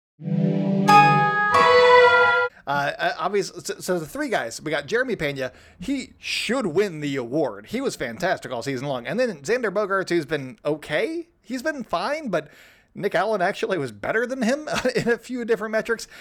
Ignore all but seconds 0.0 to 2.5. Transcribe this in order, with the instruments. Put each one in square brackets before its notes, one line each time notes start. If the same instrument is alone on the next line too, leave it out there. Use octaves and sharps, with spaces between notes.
[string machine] D3 E3 G3
[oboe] G#4 [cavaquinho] A4 G#5 D#6
[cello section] B4 [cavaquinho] E5 C#6 D6 [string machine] A5 A#5
[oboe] F5 [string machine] G#5